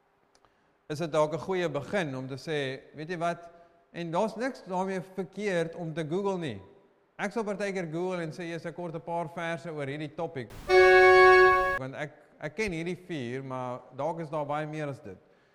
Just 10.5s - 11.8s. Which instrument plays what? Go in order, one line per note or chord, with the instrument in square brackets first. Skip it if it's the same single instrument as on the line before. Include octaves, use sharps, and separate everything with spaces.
[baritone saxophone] F#4 [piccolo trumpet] C#5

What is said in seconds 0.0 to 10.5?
is dit dalk 'n goeie begin om te sê, weet jy wat? En daar's niks daarmee verkeerd om te Google nie. Ek sal partykeer Google en sê jy's 'n kort 'n paar verse oor hierdie topik